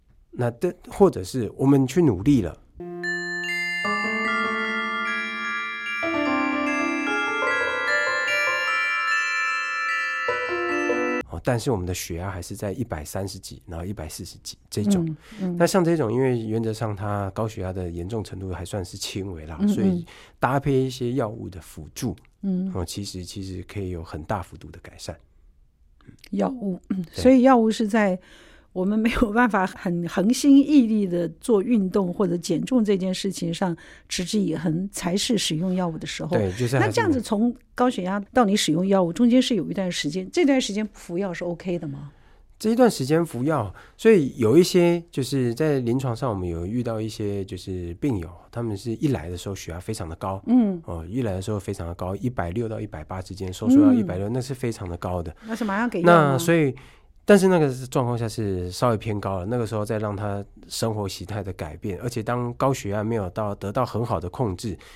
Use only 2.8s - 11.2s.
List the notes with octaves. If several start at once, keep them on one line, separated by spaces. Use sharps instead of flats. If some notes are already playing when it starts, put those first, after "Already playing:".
Already playing: F3
A6
C7 F7
G#3 D6
A3
A3 F6 B6
A3
F6
G#6 D7
G#6
D7 F7
E4
D4
C4 D6
D4
G#6 C7 E7
E4
G#4 F6
A4
C5
B4 G#6 B6
B4
C5
D5 A6
C5
D5 D7 F7
C5
E6
A6 E7
E6
B6 F7
B4 E6
F4
D4 B6 E7
B3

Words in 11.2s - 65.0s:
但是我们的血压还是在一百三十几，然后一百四十几这种。嗯嗯、那像这种，因为原则上它高血压的严重程度还算是轻微啦，所以搭配一些药物的辅助，嗯，其实其实可以有很大幅度的改善。药物，所以药物是在。我们没有办法很恒心毅力的做运动或者减重这件事情上持之以恒，才是使用药物的时候。对，就是那这样子，从高血压到你使用药物中间是有一段时间，这段时间服药是 OK 的吗？这一段时间服药，所以有一些就是在临床上，我们有遇到一些就是病友，他们是一来的时候血压非常的高，嗯，哦，一来的时候非常的高，一百六到一百八之间，收缩到一百六，那是非常的高的。那是马上给药。那所以。但是那个状况下是稍微偏高了，那个时候再让他生活习态的改变，而且当高血压没有到得到很好的控制，